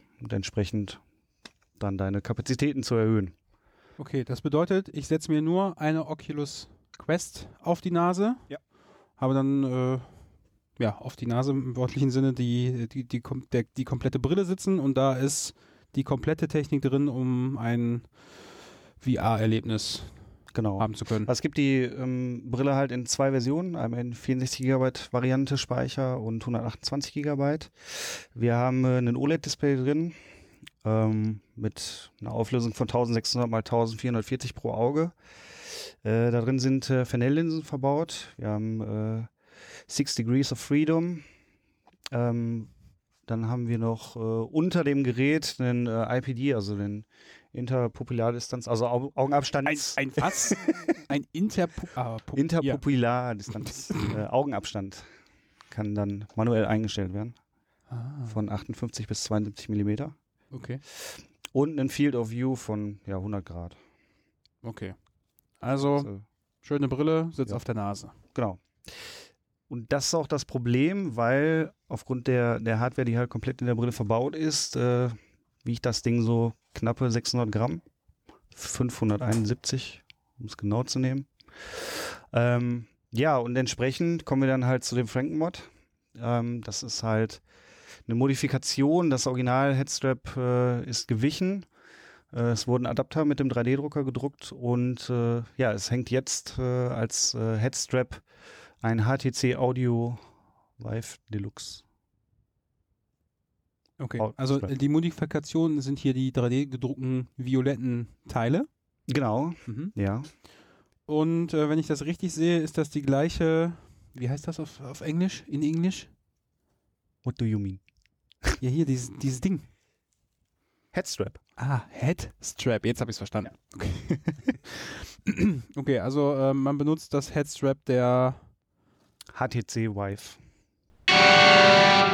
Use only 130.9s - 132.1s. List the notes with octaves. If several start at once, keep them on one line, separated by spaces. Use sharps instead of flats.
G3 F#4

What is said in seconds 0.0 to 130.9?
und entsprechend dann deine Kapazitäten zu erhöhen. Okay, das bedeutet, ich setze mir nur eine Oculus Quest auf die Nase. Ja. Habe dann äh, ja auf die Nase im wörtlichen Sinne die, die, die, kom der, die komplette Brille sitzen und da ist die komplette Technik drin, um ein VR-Erlebnis Genau. haben zu können. Es gibt die ähm, Brille halt in zwei Versionen, einmal in 64 GB Variante Speicher und 128 GB. Wir haben äh, ein OLED-Display drin ähm, mit einer Auflösung von 1600 mal 1440 pro Auge. Äh, da drin sind äh, Fresnel-Linsen verbaut. Wir haben äh, Six Degrees of Freedom. Ähm, dann haben wir noch äh, unter dem Gerät einen äh, IPD, also den Interpupillardistanz, also Au Augenabstand. Ein, ein was? ein Interpu ah. Interpupillardistanz, äh, Augenabstand kann dann manuell eingestellt werden. Ah, Von 58 bis 72 Millimeter. Okay. Und ein Field of View von ja, 100 Grad. Okay. Also, Also, schöne Brille, sitzt Ja. auf der Nase. genau. Und das ist auch das Problem, weil aufgrund der, der Hardware, die halt komplett in der Brille verbaut ist, äh, wiegt das Ding so knappe 600 Gramm. 571, um es genau zu nehmen. Ähm, ja, und entsprechend kommen wir dann halt zu dem Frankenmod. Ähm, das ist halt eine Modifikation. Das Original Headstrap äh, ist gewichen. Äh, es wurden Adapter mit dem 3D-Drucker gedruckt und äh, ja, es hängt jetzt äh, als äh, Headstrap ein HTC Audio Live Deluxe. Okay. Also die Modifikationen sind hier die 3D gedruckten violetten Teile. Genau, Mhm. ja. Und äh, wenn ich das richtig sehe, ist das die gleiche, wie heißt das auf, auf Englisch? In Englisch? What do you mean? Ja, hier, dieses, dieses Ding. Headstrap. Ah, Headstrap. Jetzt habe ich es verstanden. Okay. okay, also äh, man benutzt das Headstrap der. HTC Vive.